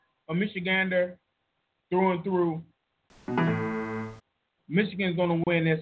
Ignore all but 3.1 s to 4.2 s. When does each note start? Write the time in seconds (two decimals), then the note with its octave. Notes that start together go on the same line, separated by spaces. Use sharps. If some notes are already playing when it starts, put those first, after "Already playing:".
3.28 B2
3.38 E3
3.47 A2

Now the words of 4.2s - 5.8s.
Michigan's going to win this.